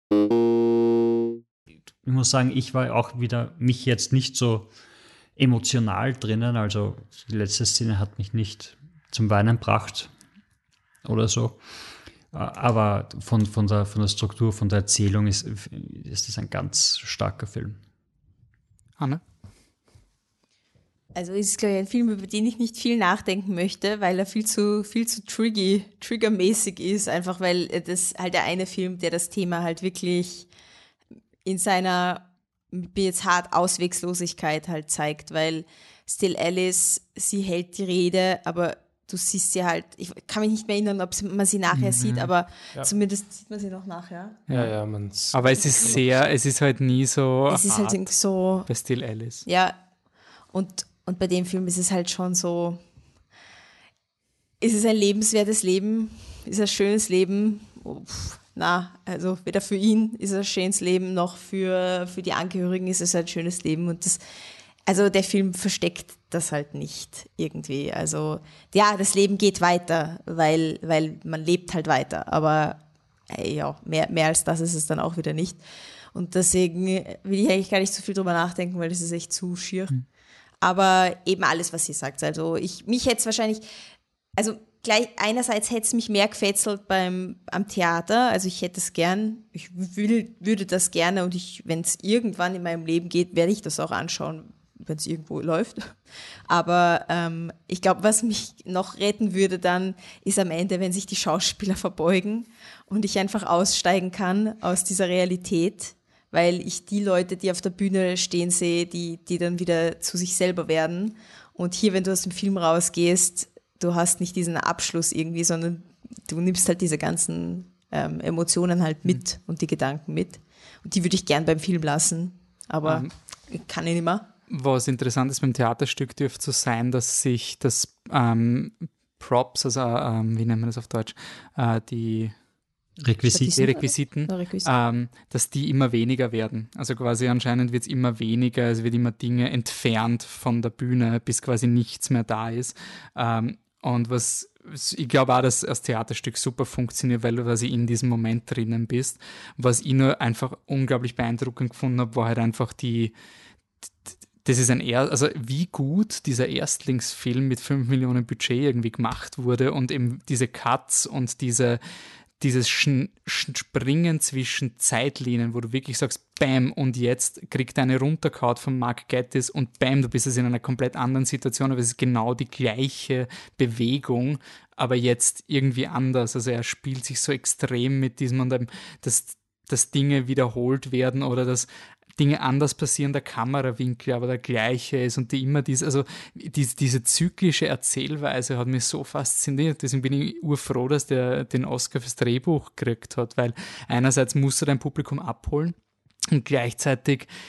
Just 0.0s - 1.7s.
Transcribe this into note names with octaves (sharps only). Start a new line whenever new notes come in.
G#2
A#2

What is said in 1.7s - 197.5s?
ich muss sagen, ich war auch wieder mich jetzt nicht so emotional drinnen, also die letzte Szene hat mich nicht zum Weinen gebracht oder so. Äh, aber von, von, der, von der Struktur, von der Erzählung ist, ist das ein ganz starker Film. Anne? Also ist es, glaube ich, ein Film, über den ich nicht viel nachdenken möchte, weil er viel zu, viel zu triggy, triggermäßig ist, einfach weil das halt der eine Film, der das Thema halt wirklich in seiner, jetzt hart Auswegslosigkeit halt zeigt, weil Still Alice, sie hält die Rede, aber du siehst sie halt, ich kann mich nicht mehr erinnern, ob man sie nachher mhm. sieht, aber ja. zumindest sieht man sie noch nachher. Ja, ja, man Aber es ist sehr, es ist halt nie so. Es ist halt so. Bei Still Alice. Ja. Und, und bei dem Film ist es halt schon so. Ist es ein lebenswertes Leben? Ist es ein schönes Leben? Oh, na, also weder für ihn ist es ein schönes Leben, noch für, für die Angehörigen ist es ein schönes Leben. Und das also der Film versteckt das halt nicht irgendwie. Also ja, das Leben geht weiter, weil, weil man lebt halt weiter. Aber äh, ja, mehr, mehr als das ist es dann auch wieder nicht. Und deswegen will ich eigentlich gar nicht so viel drüber nachdenken, weil das ist echt zu schier. Mhm. Aber eben alles, was sie sagt. Also ich, mich hätte es wahrscheinlich, also gleich einerseits hätte es mich mehr gefetzelt beim am Theater, also ich hätte es gern, ich will, würde das gerne und ich, wenn es irgendwann in meinem Leben geht, werde ich das auch anschauen, wenn es irgendwo läuft. Aber ähm, ich glaube, was mich noch retten würde dann, ist am Ende, wenn sich die Schauspieler verbeugen und ich einfach aussteigen kann aus dieser Realität, weil ich die Leute, die auf der Bühne stehen sehe, die, die dann wieder zu sich selber werden. Und hier, wenn du aus dem Film rausgehst, du hast nicht diesen Abschluss irgendwie, sondern du nimmst halt diese ganzen ähm, Emotionen halt mit mhm. und die Gedanken mit. Und die würde ich gern beim Film lassen, aber. Ähm. kann ich nicht mehr. Was interessant ist beim Theaterstück dürfte so sein, dass sich das ähm, Props, also ähm, wie nennt man das auf Deutsch, äh, die Requisiten, die Requisiten, ähm, dass die immer weniger werden. Also quasi anscheinend wird es immer weniger, es wird immer Dinge entfernt von der Bühne, bis quasi nichts mehr da ist. Ähm, und was ich glaube auch, dass das Theaterstück super funktioniert, weil du quasi in diesem Moment drinnen bist. Was ich nur einfach unglaublich beeindruckend gefunden habe, war halt einfach die, das ist ein er also wie gut dieser Erstlingsfilm mit 5 Millionen Budget irgendwie gemacht wurde und eben diese Cuts und diese dieses Springen zwischen Zeitlinien, wo du wirklich sagst, bam, und jetzt kriegt er eine runterkaut von Mark Gettis und bam, du bist jetzt in einer komplett anderen Situation, aber es ist genau die gleiche Bewegung, aber jetzt irgendwie anders. Also er spielt sich so extrem mit diesem und dass, dass Dinge wiederholt werden oder dass Dinge anders passieren, der Kamerawinkel aber der gleiche ist und die immer diese, also diese, diese zyklische Erzählweise hat mich so fasziniert. Deswegen bin ich urfroh, dass der den Oscar fürs Drehbuch gekriegt hat, weil einerseits muss er dein Publikum abholen und gleichzeitig